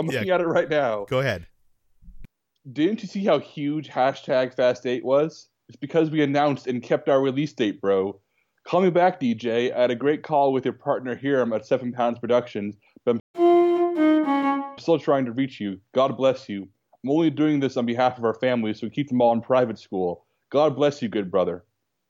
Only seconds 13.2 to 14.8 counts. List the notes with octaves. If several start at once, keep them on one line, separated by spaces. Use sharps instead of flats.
F4
D#4
C#4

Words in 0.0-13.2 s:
I'm looking yeah. at it right now. Go ahead. Didn't you see how huge hashtag Fast Eight was? It's because we announced and kept our release date, bro. Call me back, DJ. I had a great call with your partner Hiram at Seven Pounds Productions, but I'm